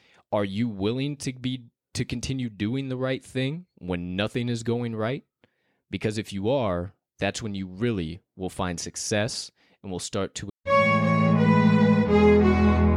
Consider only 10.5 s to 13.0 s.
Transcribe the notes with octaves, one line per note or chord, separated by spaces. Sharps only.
A2 E3 G#3 C#5
C#5
B4
E2 B2 G#3 G#4
F#4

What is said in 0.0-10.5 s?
Are you willing to be to continue doing the right thing when nothing is going right? Because if you are, that's when you really will find success and will start to